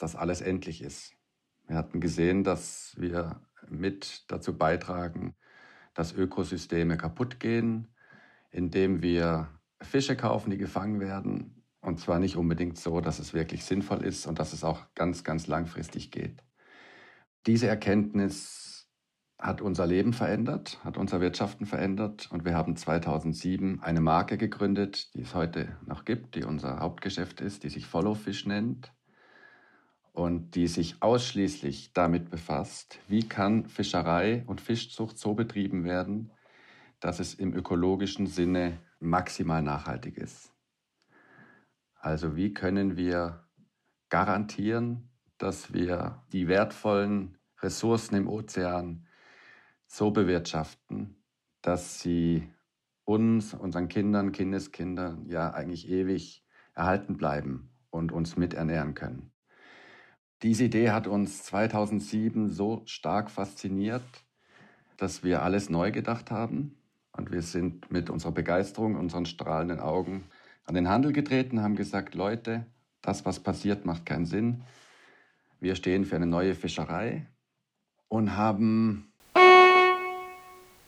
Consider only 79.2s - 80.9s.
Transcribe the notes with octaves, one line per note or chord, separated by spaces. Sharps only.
F#4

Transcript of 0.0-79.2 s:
das alles endlich ist. Wir hatten gesehen, dass wir mit dazu beitragen, dass Ökosysteme kaputt gehen, indem wir Fische kaufen, die gefangen werden. Und zwar nicht unbedingt so, dass es wirklich sinnvoll ist und dass es auch ganz, ganz langfristig geht. Diese Erkenntnis hat unser Leben verändert, hat unser Wirtschaften verändert und wir haben 2007 eine Marke gegründet, die es heute noch gibt, die unser Hauptgeschäft ist, die sich Follow Fish nennt und die sich ausschließlich damit befasst, wie kann Fischerei und Fischzucht so betrieben werden, dass es im ökologischen Sinne maximal nachhaltig ist. Also wie können wir garantieren, dass wir die wertvollen Ressourcen im Ozean so bewirtschaften, dass sie uns, unseren Kindern, Kindeskindern ja eigentlich ewig erhalten bleiben und uns miternähren können. Diese Idee hat uns 2007 so stark fasziniert, dass wir alles neu gedacht haben und wir sind mit unserer Begeisterung, unseren strahlenden Augen an den Handel getreten, haben gesagt, Leute, das, was passiert, macht keinen Sinn. Wir stehen für eine neue Fischerei und haben